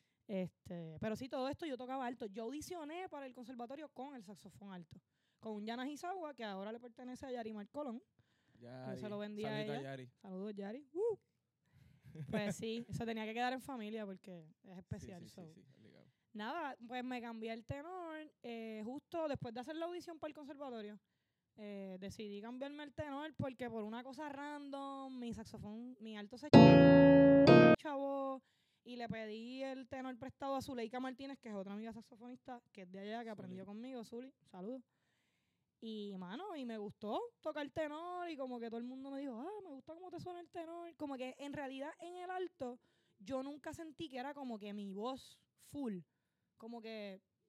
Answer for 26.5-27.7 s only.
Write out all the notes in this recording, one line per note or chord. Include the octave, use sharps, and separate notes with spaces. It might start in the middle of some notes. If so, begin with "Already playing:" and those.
E2 C#3 F#3 A3 C#4
C#3 F3 A#3 D#4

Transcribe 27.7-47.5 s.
chavó y le pedí el tenor prestado a Zuleika Martínez, que es otra amiga saxofonista, que es de allá, que aprendió Zuli. conmigo, Zuli, saludos. Y, mano, y me gustó tocar tenor y como que todo el mundo me dijo, ah, me gusta cómo te suena el tenor. Como que en realidad en el alto yo nunca sentí que era como que mi voz full. Como que,